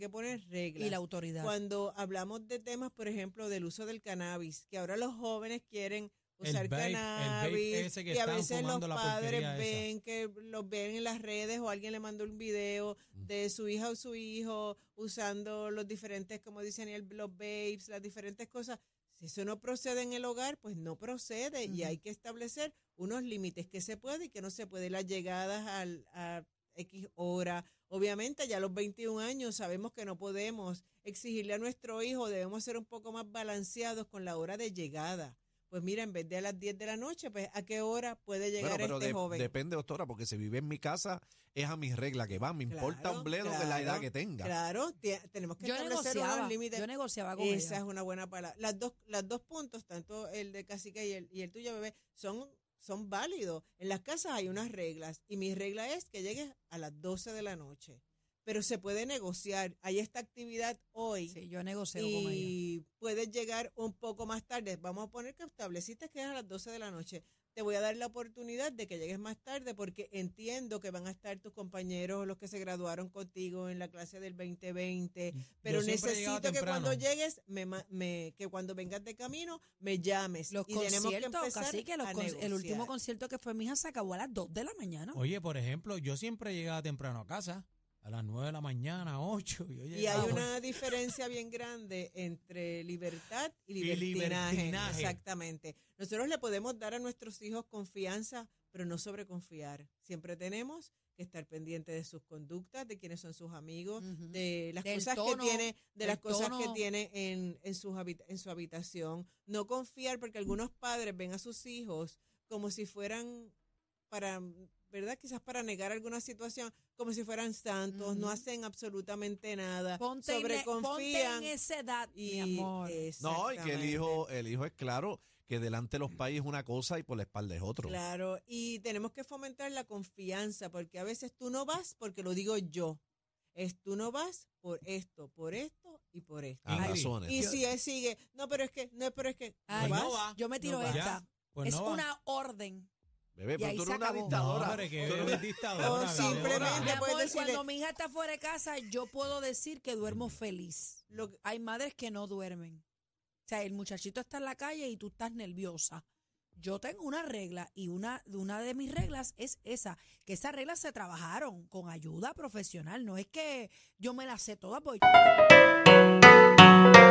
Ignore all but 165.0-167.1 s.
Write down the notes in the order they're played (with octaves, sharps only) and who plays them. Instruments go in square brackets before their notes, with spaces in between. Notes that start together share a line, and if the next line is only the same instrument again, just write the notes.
[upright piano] F#5
F5
E5
D#5
[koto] E4 [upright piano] C5 D5
[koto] F#3 [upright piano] B4 C#5
[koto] B3 [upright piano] A4 B4
[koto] F#3
[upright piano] B4
[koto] A#3 [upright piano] A#4 C5